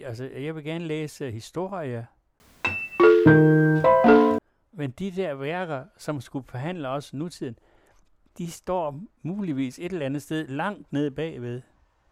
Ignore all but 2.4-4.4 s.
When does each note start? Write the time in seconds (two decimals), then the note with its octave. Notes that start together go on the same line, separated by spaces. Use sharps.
2.65 E7
3.00 F4 A4
3.26 D#3 G6
3.84 C5 E5 B5
4.04 A#3 D4 A4